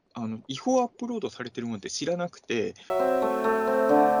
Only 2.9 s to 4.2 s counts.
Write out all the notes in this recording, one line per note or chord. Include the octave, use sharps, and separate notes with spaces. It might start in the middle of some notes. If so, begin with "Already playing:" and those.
Already playing: F#3 E5
C4
A3
A3
C4
D3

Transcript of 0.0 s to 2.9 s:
あの、違法アップロードされてるもんって知らなくて、